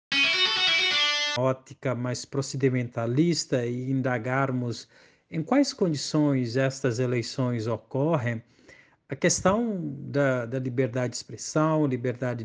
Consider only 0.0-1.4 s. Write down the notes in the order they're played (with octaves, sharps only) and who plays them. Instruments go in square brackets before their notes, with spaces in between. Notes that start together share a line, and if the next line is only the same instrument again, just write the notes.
[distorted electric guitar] C#4
E4
F#4
A4
F#4
E4
F#4
D4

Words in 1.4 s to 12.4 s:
ótica mais procedimentalista e indagarmos em quais condições estas eleições ocorrem, a questão da, da liberdade de expressão, liberdade